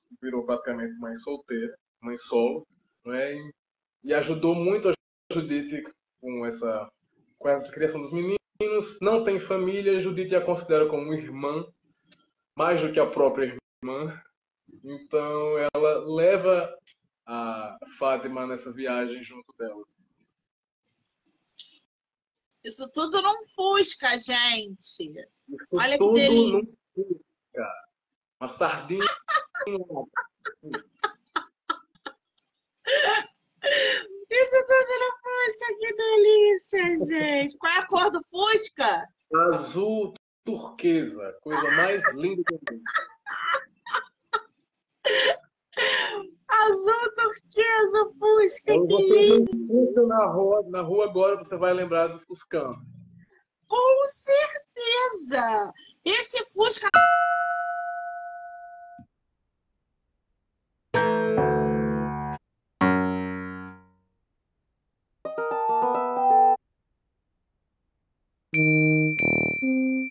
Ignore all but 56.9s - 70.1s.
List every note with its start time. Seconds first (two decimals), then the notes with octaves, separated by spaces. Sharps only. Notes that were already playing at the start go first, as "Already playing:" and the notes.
56.94 F5 E6 F#6
60.94 E3 A3 A4 A#5 G6
61.37 D2
62.81 F#2
65.25 D#5
65.38 A#4
65.51 A5
65.69 A#3
65.82 B3
65.94 E5
66.16 G5
66.30 A4
68.54 D#3 D7
69.19 D#1 D7
69.62 C4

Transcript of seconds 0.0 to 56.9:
virou praticamente mãe solteira, mãe solo, né? e, e ajudou muito a Judite com essa, com essa criação dos meninos. Não tem família, Judite a considera como irmã, mais do que a própria irmã. Então ela leva a Fátima nessa viagem junto delas. Isso tudo não Fusca, gente. Isso Olha que delícia. Fusca. Uma sardinha. Isso tudo no Fusca, que delícia, gente. Qual é a cor do Fusca? Azul turquesa, coisa mais linda eu vi. Azul turquesa, Fusca, Quando que lindo! na rua, na rua agora, você vai lembrar do Fuscão. Com certeza! Esse Fusca